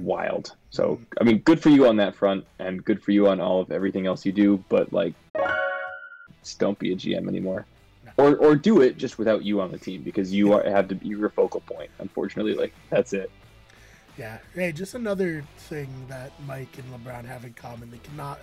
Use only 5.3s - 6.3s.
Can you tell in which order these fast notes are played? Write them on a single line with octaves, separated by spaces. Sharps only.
D#5 C#5 F#5 F6 F#6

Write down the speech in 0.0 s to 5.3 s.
wild. So, I mean, good for you on that front and good for you on all of everything else you do, but like,